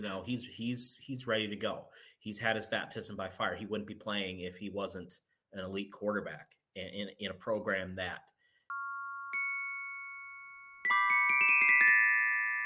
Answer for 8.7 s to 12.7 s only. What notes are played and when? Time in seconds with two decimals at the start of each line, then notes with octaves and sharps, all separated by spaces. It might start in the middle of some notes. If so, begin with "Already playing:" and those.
Already playing: C#6 F6
9.33 C#7
10.85 B6
10.90 B5 D6 G6 C7
11.10 C#7
11.29 D7
11.41 E7
11.49 D#7
11.61 C7
11.69 B6
11.81 A6
11.88 A#6